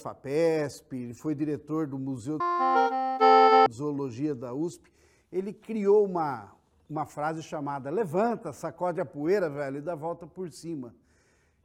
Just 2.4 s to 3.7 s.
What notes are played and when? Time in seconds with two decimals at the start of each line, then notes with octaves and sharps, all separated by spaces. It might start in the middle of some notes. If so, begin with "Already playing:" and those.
Already playing: F4
2.59 C4
2.75 A#4
2.90 C4
3.20 C4 A4
3.51 C4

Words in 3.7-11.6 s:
de Zoologia da USP, ele criou uma, uma frase chamada levanta, sacode a poeira, velho, e dá volta por cima.